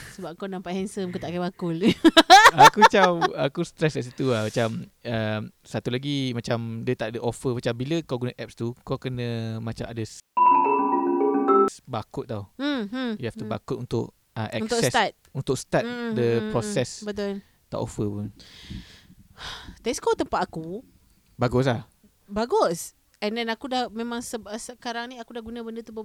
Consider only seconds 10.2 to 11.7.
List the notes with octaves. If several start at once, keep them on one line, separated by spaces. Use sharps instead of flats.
F4 B5
A#5
C#4 A5
G#4 A#5
C#4
F4
C#4
G#4
C#4
G4 E6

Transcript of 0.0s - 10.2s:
Sebab kau nampak handsome Kau tak pakai bakul. Aku macam Aku stress kat situ lah. Macam um, Satu lagi Macam Dia tak ada offer. Macam bila kau guna apps tu Kau kena Macam ada